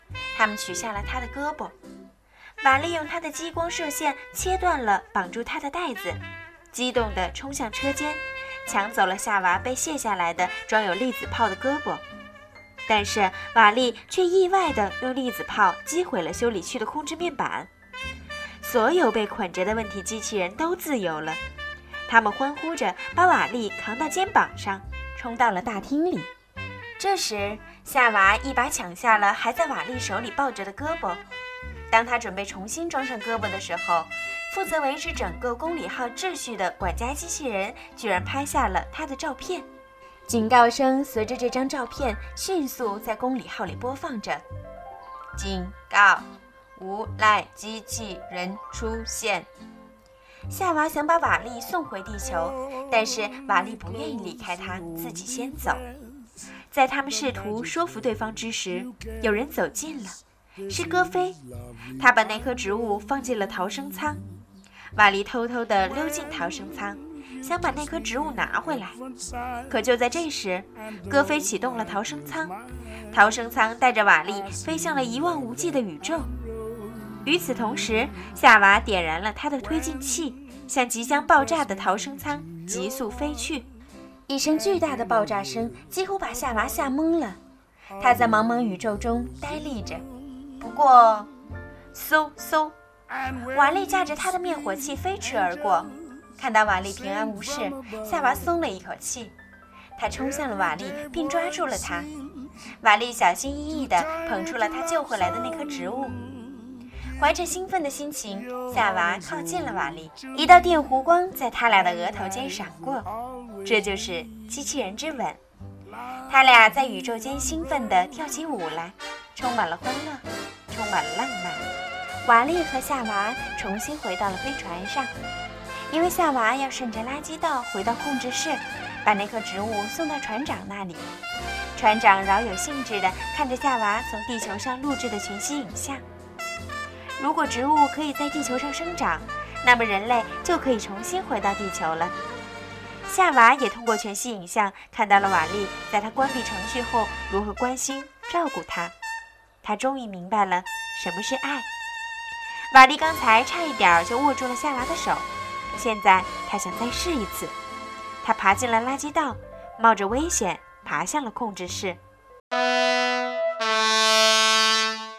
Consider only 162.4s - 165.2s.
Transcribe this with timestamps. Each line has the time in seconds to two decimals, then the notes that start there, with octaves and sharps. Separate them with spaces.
162.52 B3 E5
163.61 A3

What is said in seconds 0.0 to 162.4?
他们取下了他的胳膊。瓦力用他的激光射线切断了绑住他的带子，激动地冲向车间，抢走了夏娃被卸下来的装有粒子炮的胳膊。但是瓦力却意外地用粒子炮击毁了修理区的控制面板，所有被捆着的问题机器人都自由了。他们欢呼着把瓦力扛到肩膀上，冲到了大厅里。这时，夏娃一把抢下了还在瓦力手里抱着的胳膊。当他准备重新装上胳膊的时候，负责维持整个公里号秩序的管家机器人居然拍下了他的照片。警告声随着这张照片迅速在公里号里播放着：“警告，无赖机器人出现。”夏娃想把瓦力送回地球，但是瓦力不愿意离开他，自己先走。在他们试图说服对方之时，有人走近了，是戈飞。他把那棵植物放进了逃生舱，瓦力偷偷地溜进逃生舱。想把那棵植物拿回来，可就在这时，戈飞启动了逃生舱，逃生舱带着瓦力飞向了一望无际的宇宙。与此同时，夏娃点燃了他的推进器，向即将爆炸的逃生舱急速飞去。一声巨大的爆炸声几乎把夏娃吓懵了，他在茫茫宇宙中呆立着。不过，嗖嗖，瓦力驾着他的灭火器飞驰而过。看到瓦力平安无事，夏娃松了一口气。他冲向了瓦力，并抓住了他。瓦力小心翼翼地捧出了他救回来的那棵植物。怀着兴奋的心情，夏娃靠近了瓦力。一道电弧光在他俩的额头间闪过，这就是机器人之吻。他俩在宇宙间兴奋地跳起舞来，充满了欢乐，充满了浪漫。瓦力和夏娃重新回到了飞船上。因为夏娃要顺着垃圾道回到控制室，把那棵植物送到船长那里。船长饶有兴致地看着夏娃从地球上录制的全息影像。如果植物可以在地球上生长，那么人类就可以重新回到地球了。夏娃也通过全息影像看到了瓦力在他关闭程序后如何关心照顾他。他终于明白了什么是爱。瓦力刚才差一点就握住了夏娃的手。现在他想再试一次，他爬进了垃圾道，冒着危险爬向了控制室。